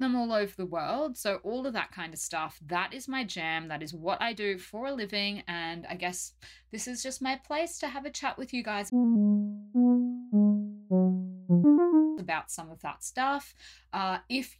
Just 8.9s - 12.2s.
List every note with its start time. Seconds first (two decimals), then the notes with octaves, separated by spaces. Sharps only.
8.92 B3
9.04 A#3
9.16 G#3
9.74 B3
10.32 G#3
10.90 F#3
11.49 F3
11.64 D4
11.78 F4
11.92 D#4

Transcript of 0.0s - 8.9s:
them all over the world. So, all of that kind of stuff, that is my jam. That is what I do for a living. And I guess this is just my place to have a chat with you guys